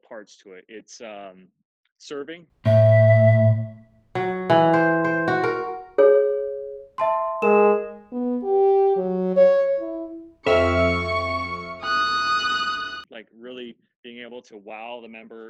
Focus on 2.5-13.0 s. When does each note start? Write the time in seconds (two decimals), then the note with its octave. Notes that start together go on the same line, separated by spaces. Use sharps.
2.66 A2 E5
4.15 F#3
4.50 E3
4.73 C5
5.04 C5
5.28 F#4
5.44 A#4
5.98 G#4 C#5
6.98 E5 A5 C6
7.42 G#3 A#4 E7
8.12 B3
8.43 G4
8.97 F#3
9.37 C#5
9.80 E4
10.46 F2 E5 C#6 F6
11.83 D#6 F#6